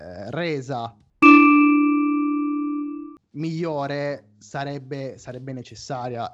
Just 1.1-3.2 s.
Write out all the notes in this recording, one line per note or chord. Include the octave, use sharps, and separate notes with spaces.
D4 E4 D6 D7 E7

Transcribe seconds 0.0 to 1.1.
eh, resa